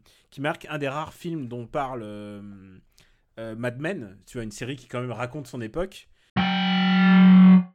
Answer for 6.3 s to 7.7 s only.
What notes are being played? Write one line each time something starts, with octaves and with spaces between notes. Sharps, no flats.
F#3 G5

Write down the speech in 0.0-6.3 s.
qui marque un des rares films dont parle euh, Mad Men, tu vois, une série qui quand même raconte son époque.